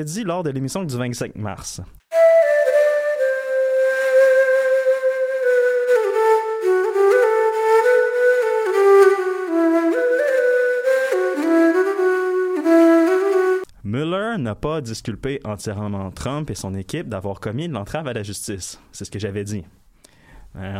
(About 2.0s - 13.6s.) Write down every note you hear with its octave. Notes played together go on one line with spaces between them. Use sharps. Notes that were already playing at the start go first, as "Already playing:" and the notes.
E5
D5
C5
D5
C5
B4
B4
A4
G4
A4
F#4
A4
G4
B4
A4
A4
B4
B4
A4
F#4
G4
F#4
G4
F#4
E4
B4
D5
C5
B4
C5
F#4
D4
E4
F#4
G4
F#4
D4
E4
F#4
G4
F#4